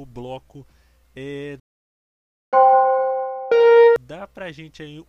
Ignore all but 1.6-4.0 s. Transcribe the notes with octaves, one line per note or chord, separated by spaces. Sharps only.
C5 G5 C6
A#4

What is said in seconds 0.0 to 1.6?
bloco, é,